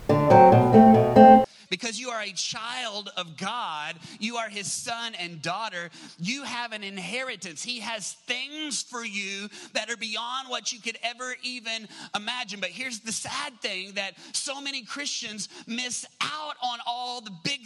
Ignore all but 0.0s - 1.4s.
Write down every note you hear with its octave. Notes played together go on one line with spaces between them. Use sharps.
D3
F#3 C4
B2
A3 C4
B2
A3 C4